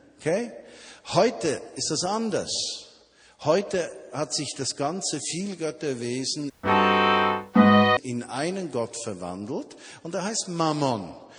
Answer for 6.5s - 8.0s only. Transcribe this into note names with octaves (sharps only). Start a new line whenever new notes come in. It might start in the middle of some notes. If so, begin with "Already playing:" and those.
G2 C4 D#4 F#4 A4
G#2 F#4 B4 D#5